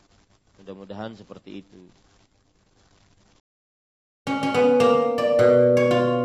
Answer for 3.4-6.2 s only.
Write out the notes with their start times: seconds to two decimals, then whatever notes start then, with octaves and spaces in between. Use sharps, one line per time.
4.27 C#4
4.43 C#4
4.54 B3
4.80 A#3
5.18 D5
5.39 B2
5.77 C#5
5.91 F4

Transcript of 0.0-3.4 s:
mudah-mudahan seperti itu.